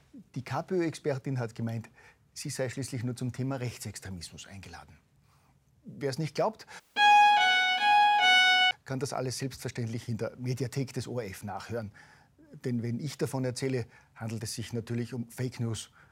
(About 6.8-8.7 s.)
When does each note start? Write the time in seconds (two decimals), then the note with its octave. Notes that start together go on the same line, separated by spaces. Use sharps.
6.97 G#5
7.38 F#5
7.79 G#5
8.20 F#5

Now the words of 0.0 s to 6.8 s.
Die KPÖ-Expertin hat gemeint, sie sei schließlich nur zum Thema Rechtsextremismus eingeladen. Wer es nicht glaubt,